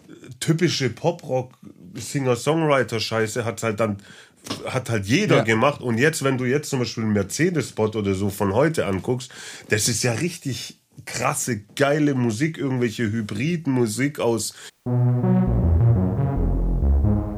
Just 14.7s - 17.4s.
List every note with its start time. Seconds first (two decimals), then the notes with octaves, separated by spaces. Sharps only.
14.86 B2
15.23 F#3
15.47 A#1
15.63 E2
15.80 A#2
15.95 F#2
16.17 C#3
16.36 F1
16.82 C#2
17.04 G#2
17.15 G#2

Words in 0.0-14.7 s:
typische Pop-Rock Singer-Songwriter-Scheiße hat halt dann hat halt jeder ja. gemacht und jetzt wenn du jetzt zum Beispiel einen Mercedes-Spot oder so von heute anguckst, das ist ja richtig krasse geile Musik, irgendwelche hybriden Musik aus